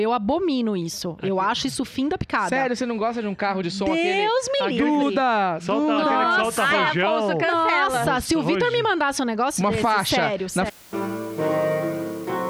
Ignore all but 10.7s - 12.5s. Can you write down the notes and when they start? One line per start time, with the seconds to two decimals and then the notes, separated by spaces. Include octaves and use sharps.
10.93 A2 G3
11.38 D#3 F#3 C4 F#4
11.83 A2
12.27 F#3 C4 F#4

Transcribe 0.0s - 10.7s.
Eu abomino isso. Eu acho isso fim da picada. Sério, você não gosta de um carro de som aquele? Deus me aquele- livre. Duda! Solta Nossa. solta Ai. Afonso, cancela. Nossa, se o Vitor me mandasse um negócio Uma desse, faixa sério, na sério.